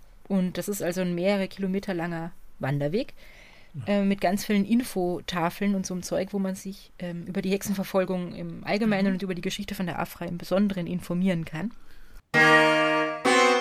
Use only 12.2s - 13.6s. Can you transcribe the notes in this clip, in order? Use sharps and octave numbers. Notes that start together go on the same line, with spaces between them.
D#3 A#3
B3 C4 F#4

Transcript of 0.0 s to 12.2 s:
Und das ist also ein mehrere Kilometer langer Wanderweg äh, mit ganz vielen Infotafeln und so einem Zeug, wo man sich ähm, über die Hexenverfolgung im Allgemeinen und über die Geschichte von der Afra im Besonderen informieren kann.